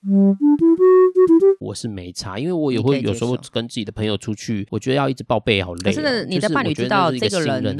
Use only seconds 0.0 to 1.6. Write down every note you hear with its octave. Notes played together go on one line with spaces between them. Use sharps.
G3
D4
E4
F#4
F#4
E4
G4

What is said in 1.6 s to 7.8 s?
我是没差，因为我也会有时候跟自己的朋友出去，我觉得要一直报备好累。可是你的伴侣知道这个人